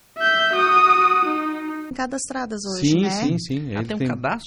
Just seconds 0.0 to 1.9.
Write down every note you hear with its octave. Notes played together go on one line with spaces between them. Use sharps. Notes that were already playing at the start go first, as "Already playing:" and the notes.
E5 G6
F#4 D#6
D#4